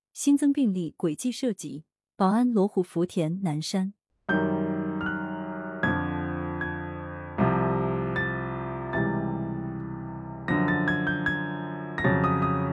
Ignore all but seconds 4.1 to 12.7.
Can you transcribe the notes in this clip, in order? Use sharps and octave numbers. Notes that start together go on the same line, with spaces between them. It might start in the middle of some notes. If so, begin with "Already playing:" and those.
F#2 D#3 G3 G6
F6
F#6
F2 D3 F3 G#6
G#6
C2 C3 F3
A6
C#2 C3 E3 G3 A6
F#2 D3 F3 A#6
A6
G#6
G6
G#6
A#6
F2 C#3 F#3 A6
D#6
D#6